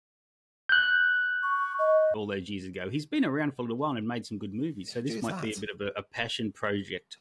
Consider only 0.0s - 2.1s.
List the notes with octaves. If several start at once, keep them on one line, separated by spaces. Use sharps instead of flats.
F#6 G6
C#6
D#5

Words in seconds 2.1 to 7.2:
all those years ago? He's been around for a little while and made some good movies. So this might be a bit of a, a passion project.